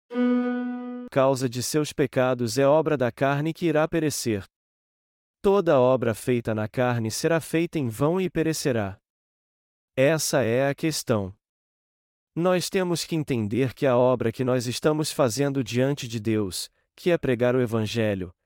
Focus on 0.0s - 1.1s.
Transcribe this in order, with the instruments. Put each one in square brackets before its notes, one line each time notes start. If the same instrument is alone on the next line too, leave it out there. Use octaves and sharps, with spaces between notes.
[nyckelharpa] B3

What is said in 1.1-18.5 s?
causa de seus pecados é obra da carne que irá perecer. Toda obra feita na carne será feita em vão e perecerá. Essa é a questão. Nós temos que entender que a obra que nós estamos fazendo diante de Deus, que é pregar o Evangelho,